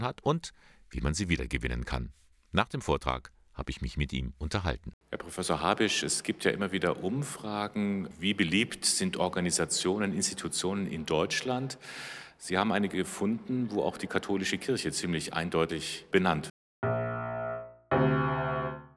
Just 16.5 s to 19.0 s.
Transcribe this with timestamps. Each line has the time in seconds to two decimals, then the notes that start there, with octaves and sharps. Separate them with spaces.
16.83 A#1
17.91 D2 C3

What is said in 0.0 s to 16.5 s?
hat und wie man sie wiedergewinnen kann. Nach dem Vortrag habe ich mich mit ihm unterhalten. Herr Professor Habisch, es gibt ja immer wieder Umfragen, wie beliebt sind Organisationen, Institutionen in Deutschland. Sie haben einige gefunden, wo auch die katholische Kirche ziemlich eindeutig benannt